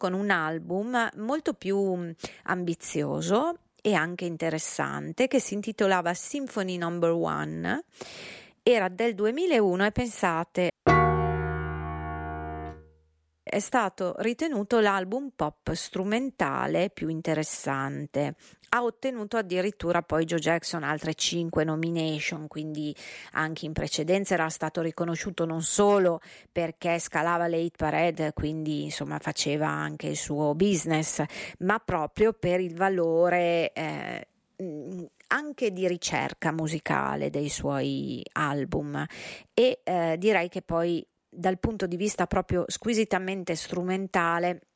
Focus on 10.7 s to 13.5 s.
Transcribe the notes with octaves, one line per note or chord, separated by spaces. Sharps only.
D#2 F#4 F5 C#6 B6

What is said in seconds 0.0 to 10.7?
con un album molto più mm, ambizioso e anche interessante che si intitolava Symphony Number One era del 2001 e pensate